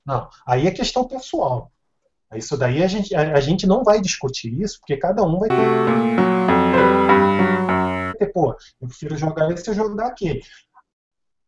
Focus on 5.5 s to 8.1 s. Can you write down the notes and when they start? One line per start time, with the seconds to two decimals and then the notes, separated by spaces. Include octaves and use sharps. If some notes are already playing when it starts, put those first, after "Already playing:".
Already playing: C3 F#4
5.58 A3
5.87 A#2
6.18 F#3
6.48 F2
6.73 C5
6.78 G3 B4
7.09 G2
7.39 F#3
7.69 F#2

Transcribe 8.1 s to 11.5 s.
ter, pô, eu prefiro jogar esse ou jogar aquele.